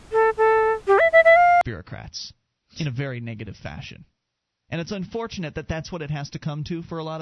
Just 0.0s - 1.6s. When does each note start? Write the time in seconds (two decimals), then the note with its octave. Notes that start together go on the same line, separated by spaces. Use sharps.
0.13 A4
0.38 A4
0.87 G4
0.99 E5
1.13 E5
1.25 E5
1.36 F5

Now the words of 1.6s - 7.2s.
bureaucrats in a very negative fashion. And it's unfortunate that that's what it has to come to for a lot